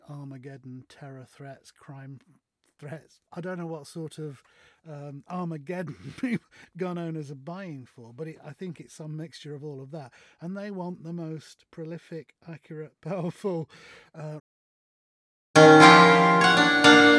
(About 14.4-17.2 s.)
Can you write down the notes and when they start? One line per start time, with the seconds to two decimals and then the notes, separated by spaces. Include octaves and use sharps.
15.56 D#3 C#4
15.80 F3 E4 F4 G4 A#4
16.41 C#5 F#5
16.57 D4
16.84 A#3 D4 F5 F#5